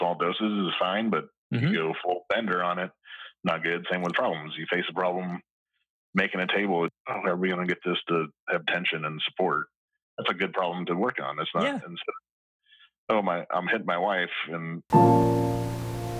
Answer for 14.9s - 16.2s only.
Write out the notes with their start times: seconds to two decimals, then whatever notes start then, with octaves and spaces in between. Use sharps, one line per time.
14.93 A#2 F3 A#3 C#4 F4 A5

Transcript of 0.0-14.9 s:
small doses is fine, but mm-hmm. you go full bender on it, not good. Same with problems. You face a problem, making a table. How are we going to get this to have tension and support? That's a good problem to work on. It's not yeah. instead. oh my, I'm hitting my wife, and